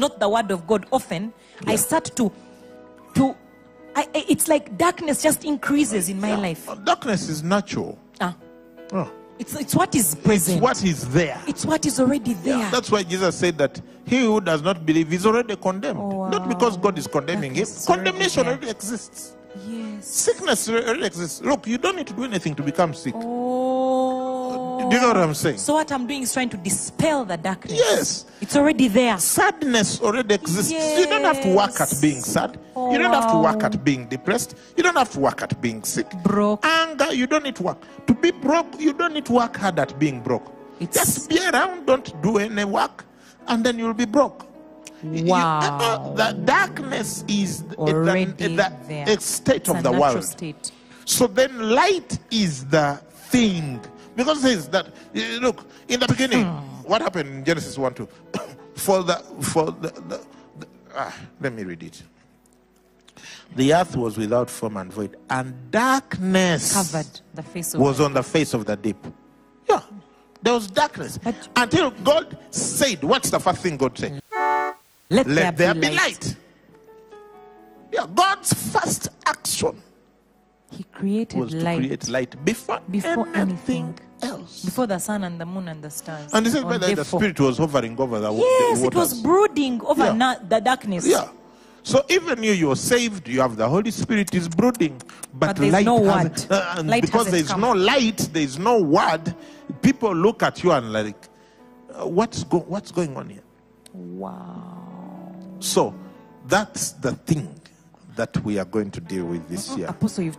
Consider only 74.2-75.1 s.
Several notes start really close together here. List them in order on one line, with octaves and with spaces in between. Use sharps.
A4 F#4 D4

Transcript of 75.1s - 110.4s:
Let there there be be light." light. Yeah, God's first action He created was to create light before, Before anything, anything. else. before the sun and the moon and the stars. and this is On why the, four. spirit was hovering over the, Yes, the it was brooding over Yeah. na- the darkness. Yeah. So even you, you're saved. You have the Holy Spirit is brooding, but, But there's light no word. uh, and Light because there's come. no light, there's no word. People look at you and like, uh, what's go- what's going on here? Wow. So that's the thing that we are going to deal with this year. Apostle, you've